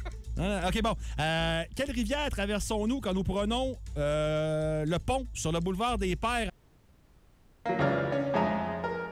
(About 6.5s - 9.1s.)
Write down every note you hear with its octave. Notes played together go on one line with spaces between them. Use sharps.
F#3 A#3
C#2 C#3 E3 C#5 D5 F5
C#4
F2 G#3 E5 G#5 A#5
A#4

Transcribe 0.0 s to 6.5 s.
Non, non, OK, bon. Euh, quelle rivière traversons-nous quand nous prenons euh, le pont sur le boulevard des Pères